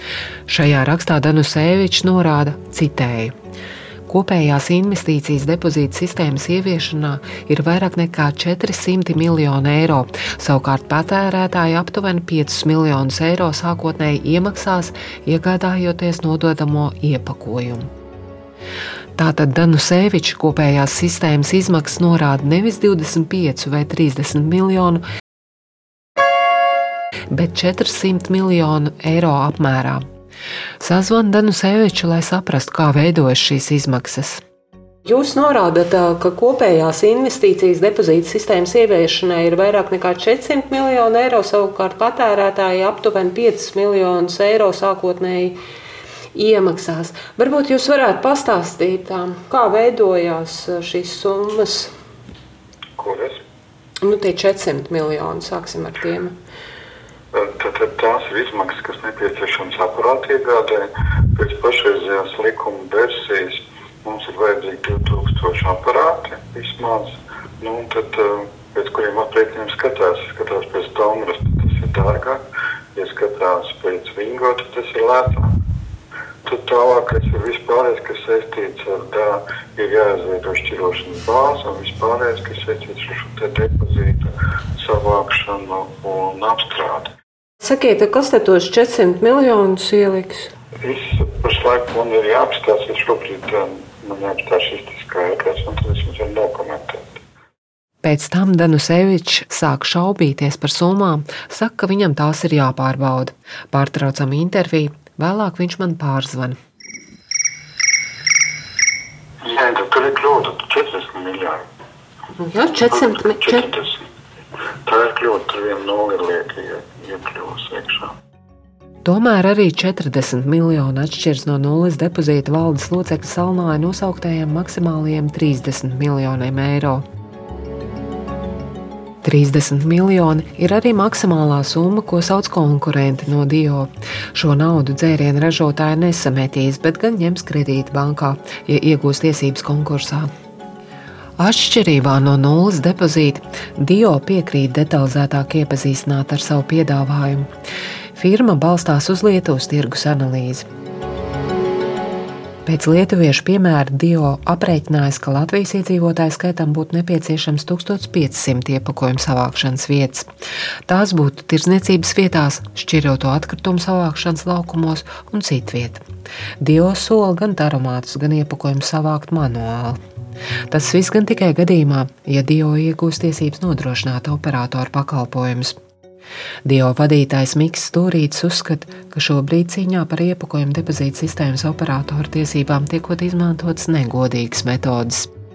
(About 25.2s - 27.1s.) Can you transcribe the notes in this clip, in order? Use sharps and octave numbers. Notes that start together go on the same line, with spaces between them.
C#5 F5 C#6 G#6